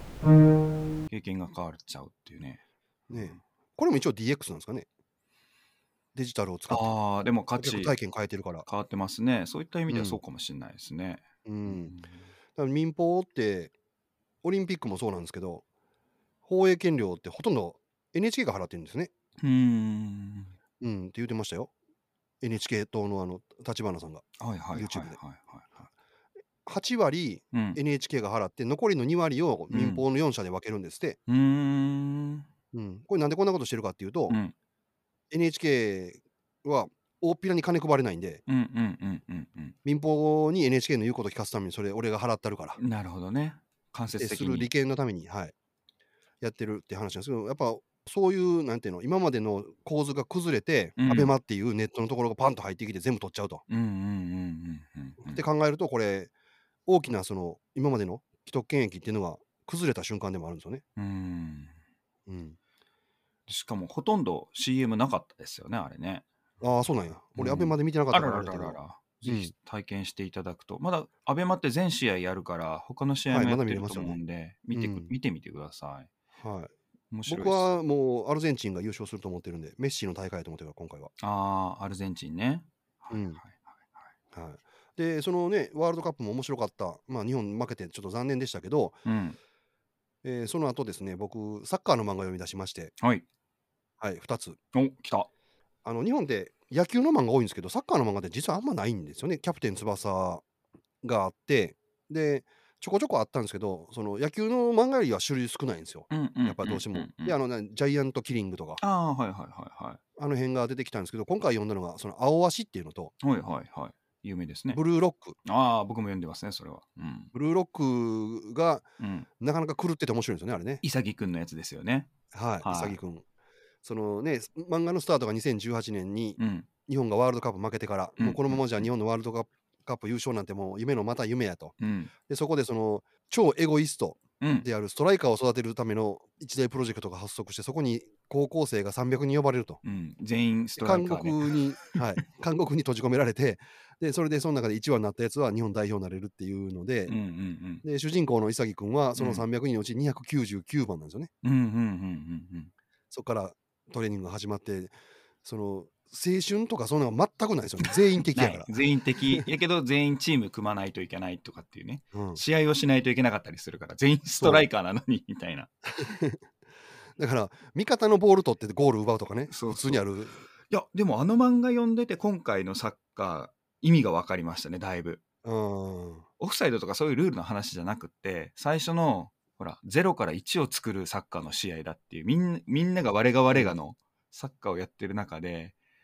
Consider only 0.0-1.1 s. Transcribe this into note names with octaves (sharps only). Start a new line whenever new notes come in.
D#3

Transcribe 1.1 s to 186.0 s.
経験が変わっちゃうっていうね。ね これも一応 DX なんですかね。デジタルを使って、ああ、でも価値体験変えてるから。変わってますね。そういった意味ではうんそうかもしれないですね。う。うんだから民放って、オリンピックもそうなんですけど、放映権料ってほとんど NHK が払ってるんですね。うーん。うん、って言ってましたよ。NHK 党のあの、立花さんが。はいはいはいはい YouTube ではいは 8割。NHK が払って、残りの2割を民放の4社で分けるんですって。うーん。うん。これなんでこんなことしてるかっていうと、うん NHK は大っぴらに金配れないんで、うんうんうんうんうん。民放に NHK の言うこと聞かすために、それ俺が払ったるから。なるほどね。間接的に。でする利権のために、はい、やってるって話なんですけど、やっぱそういう、なんていうの、今までの構図が崩れて、うんアベマっていうネットのところがパンと入ってきて全部取っちゃうと。うんうんうんうんうん。って考えると、これ、大きなその今までの既得権益っていうのが崩れた瞬間でもあるんですよね。うん。うん、しかもほとんど CM なかったですよね、あれね。ああ、そうなんや。俺、うんアベマで見てなかったからあれだけど。らららら。ぜひ体験していただくと、まだアベマって全試合やるから、他の試合はいもやってると思うんで、見てくうん見てみてください。はい。僕はもうアルゼンチンが優勝すると思ってるんで、メッシの大会だと思ってるから、今回は。ああ、アルゼンチンね。はいうんはいはいはい、で、そのね、ワールドカップも面白かった、まあ、日本負けてちょっと残念でしたけど、うん。えーその後ですね、僕、サッカーの漫画を読み出しまして、はい。はい、2つ。お、来た。あの日本って野球の漫画多いんですけど、サッカーの漫画って実はあんまないんですよね。キャプテン翼があって、で、ちょこちょこあったんですけど、その野球の漫画よりは種類少ないんですよ。やっぱどうしても。で、あの、なジャイアントキリングとか、ああ、はいはいはいはい。あの辺が出てきたんですけど、今回読んだのが、その青足っていうのと、はいはいはい。有名ですね。ブルーロック。ああ、僕も読んでますね、それは。うん。ブルーロックがうん。なかなか狂ってて面白いんですよね、あれね。潔くんのやつですよね。はい、はいさぎくん。そのね、漫画のスタートが2018年にうん。日本がワールドカップ負けてから、うんもうこのままじゃ日本のワールドカップカップ優勝なんてもう夢のまた夢やと。うん。で、そこでその超エゴイストうん。であるストライカーを育てるための一大プロジェクトが発足して、そこに高校生が300人呼ばれると。うん。全員ストライ韓カーね。国に、はい、 韓国に閉じ込められて、で、それでその中で1話になったやつは日本代表になれるっていうので、うんうんで、主人公の潔くんはそのうん300人のうち299番なんですよね。うん。うんうんうんうんそこからトレーニングが始まって、その青春とかそんなの全くないですよね。全員的うん。やから。全員的。やけど全員チーム組まないといけないとかっていうね。うん、試合をしないといけなかったりするから、全員ストライカーなのに、みたいな。だから、味方のボール取ってゴール奪うとかね、そう普通にある。いや、でもあの漫画読んでて、今回のサッカー、意味が分かりましたね、だいぶ。うん。オフサイドとかそういうルールの話じゃなくって、最初の、ほら、0から1を作るサッカーの試合だっていう、みんな、みんなが我が我がの サッカーをやってる中で、